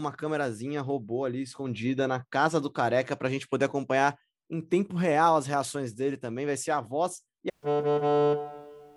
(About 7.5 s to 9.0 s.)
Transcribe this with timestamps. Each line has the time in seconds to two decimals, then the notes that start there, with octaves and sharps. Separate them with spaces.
7.65 D3
7.83 D3
8.01 D3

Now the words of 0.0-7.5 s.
uma câmerazinha robô ali escondida na casa do careca para a gente poder acompanhar em tempo real as reações dele também. Vai ser a voz e